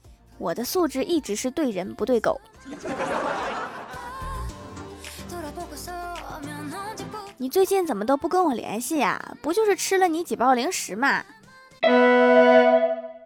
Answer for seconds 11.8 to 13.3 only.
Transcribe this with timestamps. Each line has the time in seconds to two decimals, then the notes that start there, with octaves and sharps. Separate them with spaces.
11.84 B3 E5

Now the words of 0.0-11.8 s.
我的素质一直是对人不对狗。你最近怎么都不跟我联系呀？不就是吃了你几包零食吗？